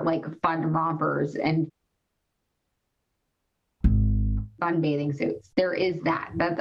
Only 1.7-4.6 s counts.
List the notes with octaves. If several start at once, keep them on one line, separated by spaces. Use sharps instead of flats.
G#1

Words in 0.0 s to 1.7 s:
like fun rompers and